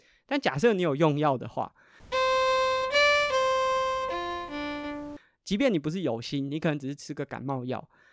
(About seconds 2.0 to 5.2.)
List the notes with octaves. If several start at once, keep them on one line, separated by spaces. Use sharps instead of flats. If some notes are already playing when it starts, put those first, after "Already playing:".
C5
D5
C5
F4
D4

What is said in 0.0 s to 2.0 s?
但假设你有用药的话，